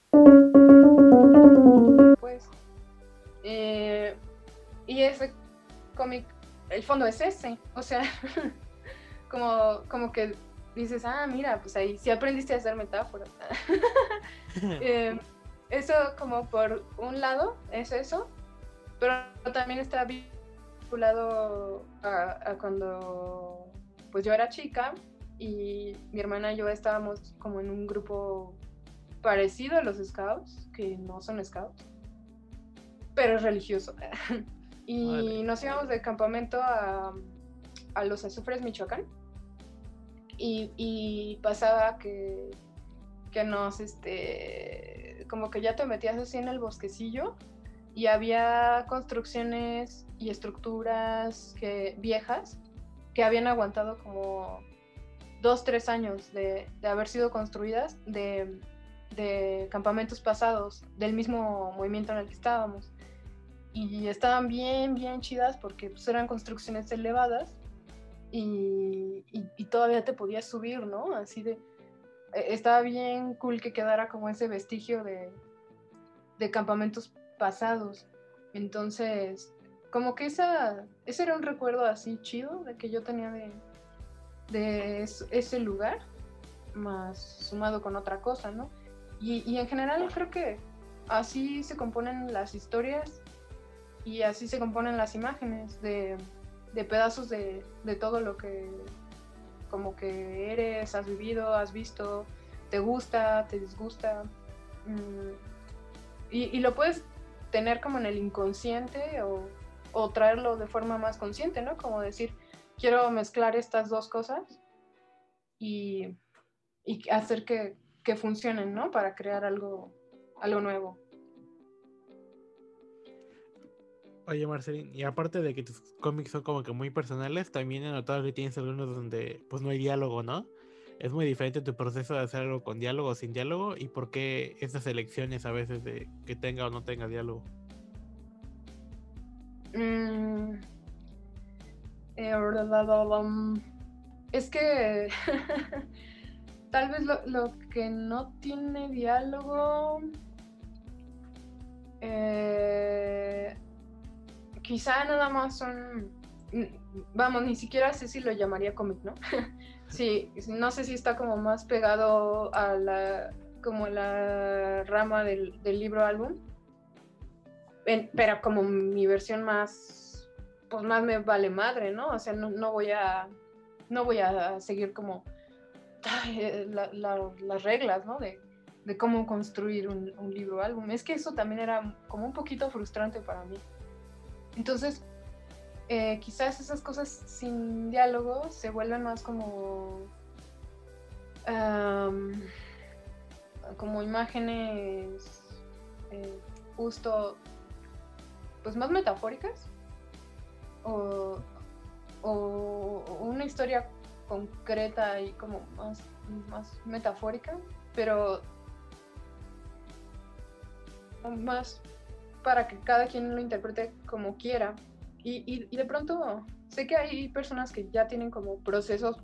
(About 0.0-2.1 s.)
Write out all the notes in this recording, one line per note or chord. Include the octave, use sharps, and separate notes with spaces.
D4
C#4
C#4
C#4
D4
C#4
B3
C#4
D4
C#4
C4
B3
A#3
C#4
C#4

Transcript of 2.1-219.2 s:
pues. Eh, y ese cómic, el fondo es ese, o sea, como, como que dices, ah, mira, pues ahí sí aprendiste a hacer metáforas. Eh, eso como por un lado es eso, pero también está vinculado a, cuando pues yo era chica y mi hermana y yo estábamos como en un grupo parecido a los scouts, que no son scouts, pero es religioso. y nos íbamos de campamento a, a los azufres Michoacán y, pasaba que, que nos, este, como que ya te metías así en el bosquecillo y había construcciones y estructuras que, viejas que habían aguantado como dos, tres años de, haber sido construidas de, de, campamentos pasados del mismo movimiento en el que estábamos. Y estaban bien, bien chidas porque pues, eran construcciones elevadas y, todavía te podías subir, ¿no? Así de... E, estaba bien cool que quedara como ese vestigio de, de campamentos pasados. Entonces, como que esa, ese era un recuerdo así chido de que yo tenía de, de ese lugar, más sumado con otra cosa, ¿no? Y, y, en general creo que así se componen las historias y así se componen las imágenes de, de pedazos de, todo lo que como que eres, has vivido, has visto, te gusta, te disgusta. Mm, y, lo puedes tener como en el inconsciente o, traerlo de forma más consciente, ¿no? Como decir, quiero mezclar estas dos cosas y, hacer que, que, funcionen, ¿no? Para crear algo, algo nuevo. Oye, Marcelín, y aparte de que tus cómics son como que muy personales, también he notado que tienes algunos donde pues no hay diálogo, ¿no? Es muy diferente tu proceso de hacer algo con diálogo o sin diálogo y por qué esas elecciones a veces de que tenga o no tenga diálogo. Mm, eh, es que tal vez lo, lo que no tiene diálogo eh, quizá nada más son, vamos, ni siquiera sé si lo llamaría cómic, ¿no? sí, no sé si está como más pegado a la, como la rama del, libro álbum, pero como mi versión más, pues más me vale madre, ¿no? O sea, no, voy a, no voy a seguir como las reglas, ¿no? De, de cómo construir un, un, libro álbum. Es que eso también era como un poquito frustrante para mí. Entonces, eh, quizás esas cosas sin diálogo se vuelven más como como imágenes eh, justo pues más metafóricas o, o, una historia concreta y como más, más metafórica pero más para que cada quien lo interprete como quiera. Y, y, de pronto sé que hay personas que ya tienen como procesos